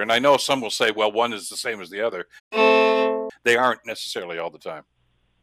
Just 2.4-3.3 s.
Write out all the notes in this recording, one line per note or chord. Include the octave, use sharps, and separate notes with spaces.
A3 C4